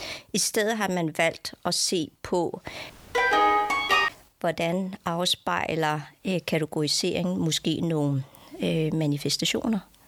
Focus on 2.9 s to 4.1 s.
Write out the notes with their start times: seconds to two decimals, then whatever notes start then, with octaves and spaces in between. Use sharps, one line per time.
3.15 B4 G5
3.31 D#4 G#4
3.70 C#6
3.89 G4 A#5 D6 D#6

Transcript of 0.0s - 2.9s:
I stedet har man valgt at se på,